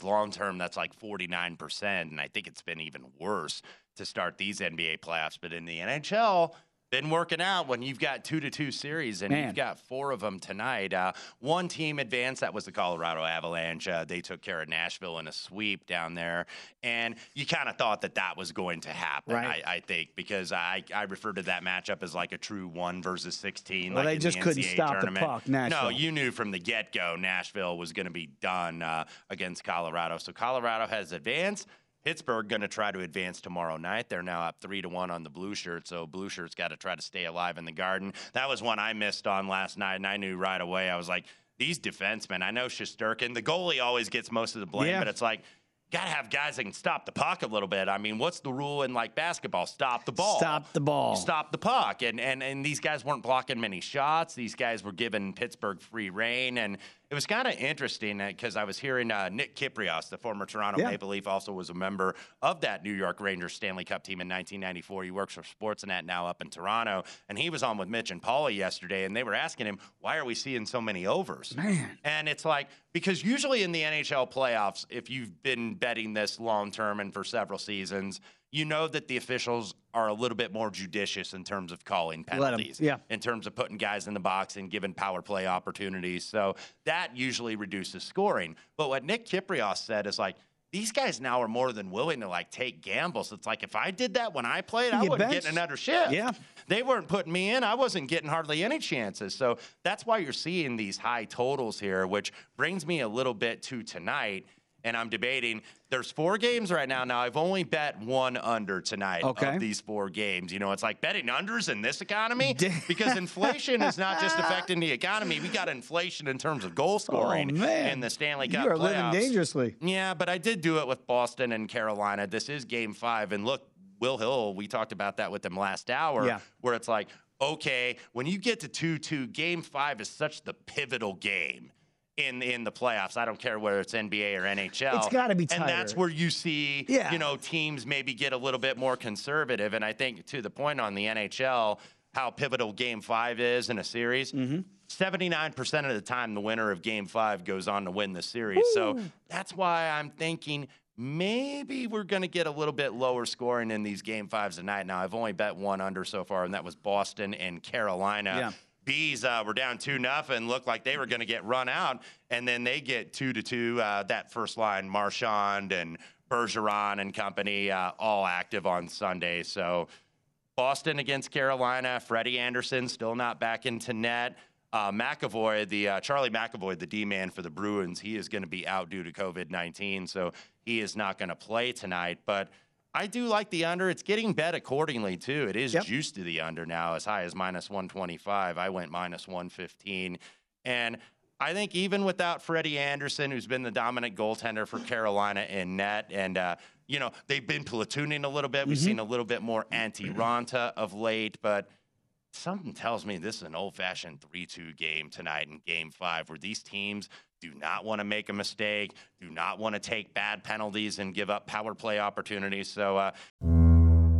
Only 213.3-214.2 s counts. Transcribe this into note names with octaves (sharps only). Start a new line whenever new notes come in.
E2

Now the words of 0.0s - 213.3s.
Long term, that's like 49%. And I think it's been even worse to start these NBA playoffs. But in the NHL, been working out when you've got two to two series and Man. you've got four of them tonight. Uh, one team advanced, that was the Colorado Avalanche. Uh, they took care of Nashville in a sweep down there. And you kind of thought that that was going to happen, Right. I, I think, because I, I referred to that matchup as like a true one versus 16. Well, like they just the couldn't NCAA stop the tournament. puck, No, you knew from the get go Nashville was going to be done uh, against Colorado. So Colorado has advanced. Pittsburgh going to try to advance tomorrow night. They're now up three to one on the blue shirt, so blue shirts got to try to stay alive in the garden. That was one I missed on last night, and I knew right away. I was like, these defensemen. I know Shesterkin, the goalie always gets most of the blame, Yeah. but it's like. Got to have guys that can stop the puck a little bit. I mean, what's the rule in like basketball? Stop the ball. Stop the ball. Stop the puck. And, and and these guys weren't blocking many shots. These guys were giving Pittsburgh free reign. And it was kind of interesting because I was hearing uh, Nick Kypreos, the former Toronto Yeah. Maple Leaf, also was a member of that New York Rangers Stanley Cup team in 1994. He works for Sportsnet now up in Toronto. And he was on with Mitch and Paula yesterday, and they were asking him, why are we seeing so many overs? Man. And it's like, because usually in the NHL playoffs, if you've been betting this long term and for several seasons, you know that the officials are a little bit more judicious in terms of calling penalties, yeah. in terms of putting guys in the box and giving power play opportunities. So that usually reduces scoring. But what Nick Kypreos said is like, these guys now are more than willing to like take gambles. It's like if I did that when I played, I get wouldn't benched. get another shift. Yeah. They weren't putting me in. I wasn't getting hardly any chances. So that's why you're seeing these high totals here, which brings me a little bit to tonight. And I'm debating. There's four games right now. Now I've only bet one under tonight Okay. of these four games. You know, it's like betting unders in this economy because inflation is not just affecting the economy. We got inflation in terms of goal oh, scoring Oh, in the Stanley Cup You are playoffs. living dangerously. Yeah, but I did do it with Boston and Carolina. This is game five. And look, Will Hill, we talked about that with him last hour, Yeah. where it's like, okay, when you get to 2 2, game five is such the pivotal game. In, in the playoffs, I don't care whether it's NBA or NHL. It's gotta be and that's where you see, Yeah. you know, teams maybe get a little bit more conservative. And I think to the point on the NHL, how pivotal Game Five is in a series. Mm-hmm. 79% of the time, the winner of Game Five goes on to win the series. So that's why I'm thinking maybe we're going to get a little bit lower scoring in these Game Fives tonight. Now I've only bet one under so far, and that was Boston and Carolina. Yeah. Bees uh, were down two nothing, looked like they were going to get run out, and then they get two to two. Uh, that first line, Marchand and Bergeron and company, uh, all active on Sunday. So Boston against Carolina. Freddie Andersen still not back into net. Uh, McAvoy, the uh, Charlie McAvoy, the D man for the Bruins, he is going to be out due to COVID nineteen, so he is not going to play tonight. But I do like the under. It's getting bet accordingly too. It is Yep. juiced to the under now, as high as minus one twenty five. I went minus one fifteen, and I think even without Freddie Andersen, who's been the dominant goaltender for Carolina in net, and uh, you know they've been platooning a little bit. We've seen a little bit more Antti Raanta of late, but something tells me this is an old-fashioned three-two game tonight in Game Five, where these teams do not want to make a mistake, do not want to take bad penalties and give up power play opportunities. So. Uh,